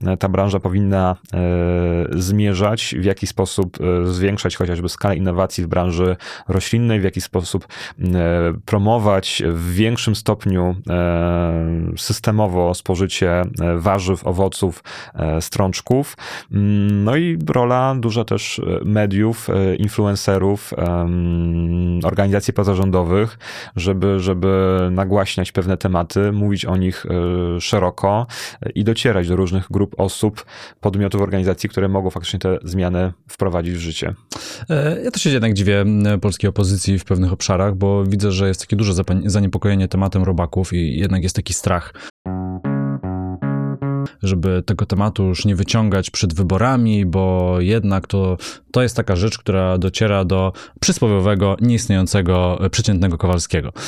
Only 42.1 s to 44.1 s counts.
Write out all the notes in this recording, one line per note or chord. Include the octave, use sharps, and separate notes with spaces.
F#2
C#3 G#3
F#2
C#3 G#3
C#3